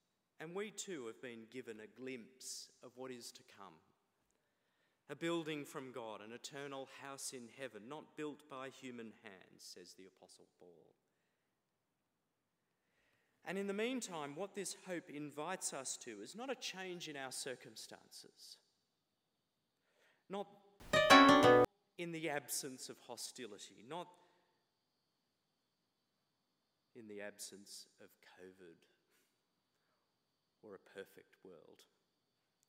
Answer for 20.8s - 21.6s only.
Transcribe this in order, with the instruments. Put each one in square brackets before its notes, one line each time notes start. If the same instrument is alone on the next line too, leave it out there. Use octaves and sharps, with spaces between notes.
[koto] D5 D#5
C4 C#4 E4 F#4 A4 G5
D4
B2 B3